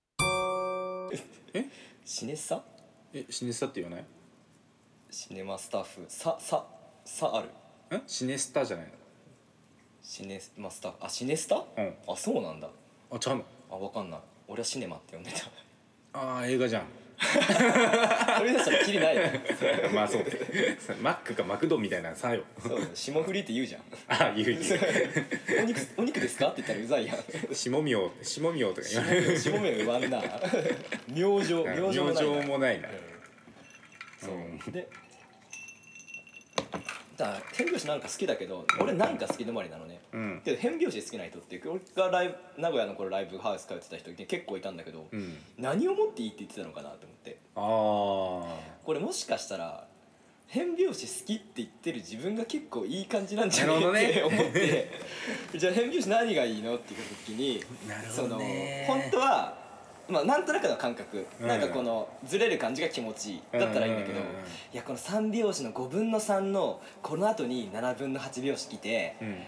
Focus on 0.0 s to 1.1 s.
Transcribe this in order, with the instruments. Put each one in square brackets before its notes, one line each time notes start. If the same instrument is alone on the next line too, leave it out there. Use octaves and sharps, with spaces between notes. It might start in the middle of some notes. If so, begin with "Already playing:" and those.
[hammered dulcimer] F#3 C5 [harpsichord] D6